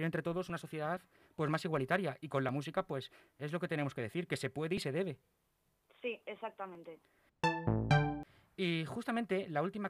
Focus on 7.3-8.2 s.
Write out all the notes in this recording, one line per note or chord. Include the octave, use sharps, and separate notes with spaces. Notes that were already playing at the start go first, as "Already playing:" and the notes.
E3 A5
A1
D3 G5